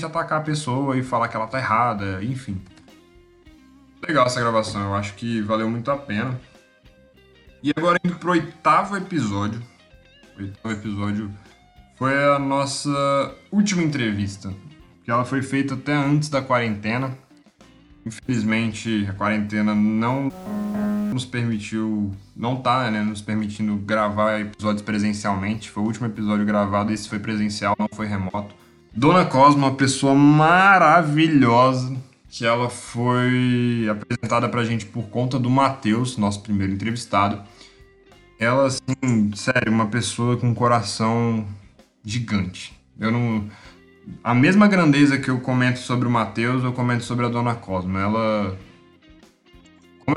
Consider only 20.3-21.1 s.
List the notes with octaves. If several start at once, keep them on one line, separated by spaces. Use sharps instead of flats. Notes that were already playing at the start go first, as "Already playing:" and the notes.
Already playing: F#3
G#2
G#2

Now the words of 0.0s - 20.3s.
atacar a pessoa e falar que ela tá errada, enfim. Legal essa gravação, eu acho que valeu muito a pena. E agora indo pro oitavo episódio. Oitavo episódio foi a nossa última entrevista. Que ela foi feita até antes da quarentena. Infelizmente, a quarentena não